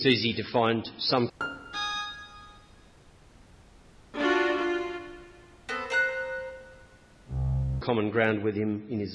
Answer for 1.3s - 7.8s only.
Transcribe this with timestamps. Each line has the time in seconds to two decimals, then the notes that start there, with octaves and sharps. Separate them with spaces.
1.41 F6
1.73 G#5 D#6
4.17 D4 F4 F#4
4.58 F4
5.69 B3 C4 A4
5.90 C5 A#5 F#6
7.29 C2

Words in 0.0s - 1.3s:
it's easy to find some